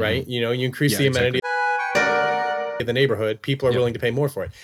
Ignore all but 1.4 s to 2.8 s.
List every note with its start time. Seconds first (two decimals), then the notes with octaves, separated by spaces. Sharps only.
1.44 B4 G#5
1.79 G5 C#6
1.95 A#4 D5 F#5